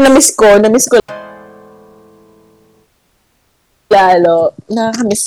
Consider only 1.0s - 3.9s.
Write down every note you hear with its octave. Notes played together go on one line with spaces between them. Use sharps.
E2 A2 G#3 C5 D5 G#5